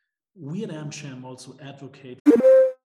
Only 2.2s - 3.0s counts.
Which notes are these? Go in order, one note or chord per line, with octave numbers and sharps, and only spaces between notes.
D4
A#4
A#3
C5